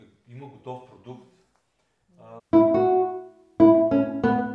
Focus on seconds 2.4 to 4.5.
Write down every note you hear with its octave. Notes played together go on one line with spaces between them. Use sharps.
E4
F#4
E4
C#4
B3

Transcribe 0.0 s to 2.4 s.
има готов продукт, а,